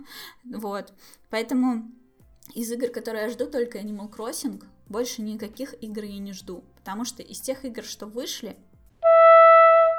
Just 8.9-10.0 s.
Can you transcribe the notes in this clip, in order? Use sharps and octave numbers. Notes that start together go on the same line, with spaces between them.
E5